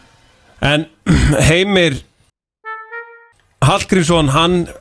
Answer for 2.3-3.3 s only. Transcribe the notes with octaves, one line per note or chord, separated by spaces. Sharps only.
A4
A#4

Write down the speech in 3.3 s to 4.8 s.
Hallgrímsson Hann